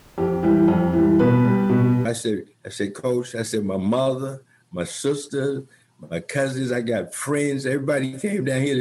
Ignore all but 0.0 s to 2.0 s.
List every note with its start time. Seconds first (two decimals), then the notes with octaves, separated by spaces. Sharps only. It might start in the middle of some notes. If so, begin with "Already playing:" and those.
0.18 F2 G4
0.43 E3 G3
0.68 F2
0.93 E3
0.99 G3
1.19 B2 B4
1.44 G3
1.69 B2